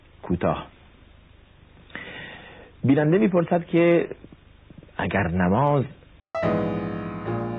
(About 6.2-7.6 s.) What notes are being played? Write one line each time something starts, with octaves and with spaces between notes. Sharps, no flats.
E5
A#1 G#2 E3 G#3 B3 D#5
A#1 A#2 G#3